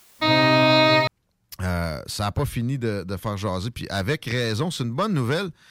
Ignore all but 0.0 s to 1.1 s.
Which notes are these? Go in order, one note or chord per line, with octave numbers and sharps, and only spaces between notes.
C3 D#4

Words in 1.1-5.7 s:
Euh, ça n'a pas fini de, de, faire jaser. Puis avec raison, c'est une bonne nouvelle